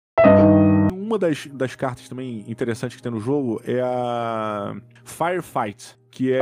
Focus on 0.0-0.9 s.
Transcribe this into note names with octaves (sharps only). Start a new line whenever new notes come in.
E5
G2 D#5
D#3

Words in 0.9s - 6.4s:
uma das, das cartas também interessantes que tem no jogo, é a Firefight, que é